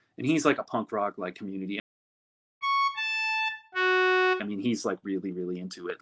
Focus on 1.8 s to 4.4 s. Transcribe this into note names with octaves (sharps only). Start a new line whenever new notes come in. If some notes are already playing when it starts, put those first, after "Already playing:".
C#6
A5
F#4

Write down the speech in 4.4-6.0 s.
I mean, he's like really really into it.